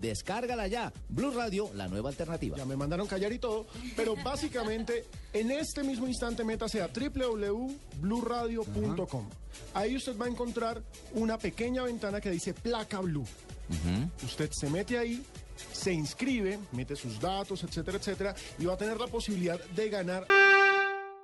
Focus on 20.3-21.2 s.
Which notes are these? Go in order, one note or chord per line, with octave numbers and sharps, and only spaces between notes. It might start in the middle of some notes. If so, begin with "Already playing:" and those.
Already playing: G4